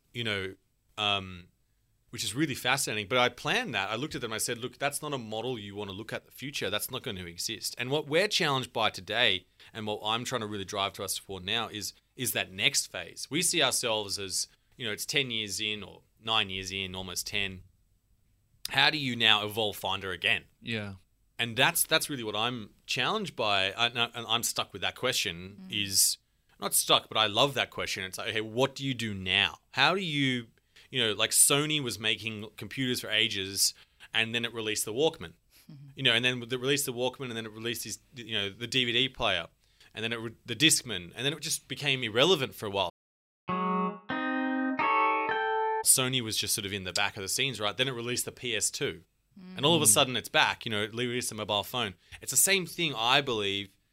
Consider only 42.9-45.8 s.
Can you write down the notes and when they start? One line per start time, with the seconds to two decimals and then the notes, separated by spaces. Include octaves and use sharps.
43.49 F#3 G#3
44.10 C4 D#4
44.79 D#4 G4 A4 C#5
45.29 A4 G5